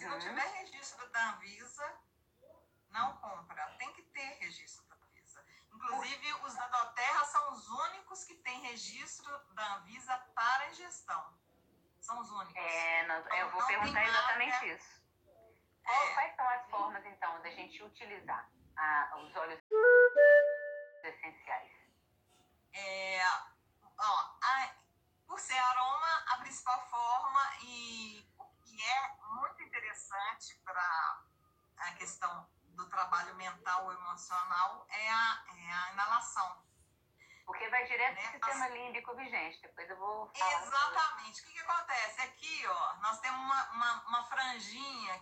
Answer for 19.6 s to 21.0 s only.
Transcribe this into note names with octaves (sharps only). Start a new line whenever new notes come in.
A4
B4
D5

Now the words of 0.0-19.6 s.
Se não uhum. tiver registro da Anvisa, não compra. Tem que ter registro Inclusive, os da Doterra são os únicos que têm registro da Anvisa para ingestão. São os únicos. É, não, então, eu vou perguntar exatamente marca. isso. É, Quais são as formas, então, da gente utilizar a, os óleos